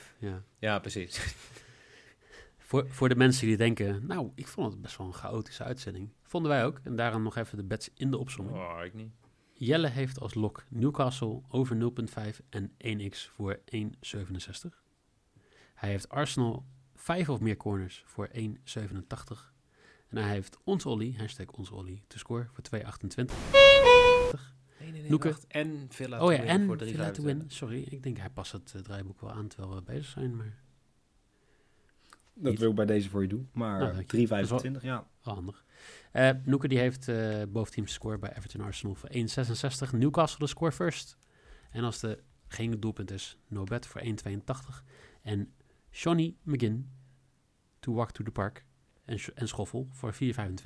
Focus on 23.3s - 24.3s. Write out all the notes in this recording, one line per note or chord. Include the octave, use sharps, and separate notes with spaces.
C#5
B4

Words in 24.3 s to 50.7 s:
Nee, nee, nee, Noeke. wacht. En Villa Oh to ja, win en voor Villa to 3,25. win. Sorry, ik denk hij past het eh, draaiboek wel aan terwijl we bezig zijn, maar Dat Niet. wil ik bij deze voor je doen. Nou, Maar dank je. 3,25, ja. wel handig. Eh Noeke die heeft eh boventeams score bij Everton Arsenal voor 1,66. Newcastle de score first. En als er geen doelpunt is, no bet voor 1,82. En Johnny McGinn, to walk to the park. En, en Schoffel voor 4,25